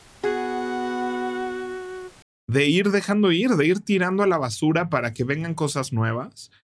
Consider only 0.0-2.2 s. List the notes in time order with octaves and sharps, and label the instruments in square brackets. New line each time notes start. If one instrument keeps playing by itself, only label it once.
[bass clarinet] B3 [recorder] F#4 [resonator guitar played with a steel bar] G#4 [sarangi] F#5